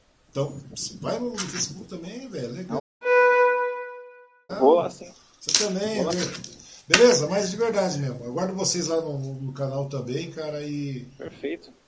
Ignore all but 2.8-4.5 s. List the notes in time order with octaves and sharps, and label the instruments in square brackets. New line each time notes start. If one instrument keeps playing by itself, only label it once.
[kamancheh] B4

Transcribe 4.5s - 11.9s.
Não vou lá sim. Você também, lá. né? Beleza, mas de verdade mesmo. Eu guardo vocês lá no, no- canal também, cara, e Perfeito.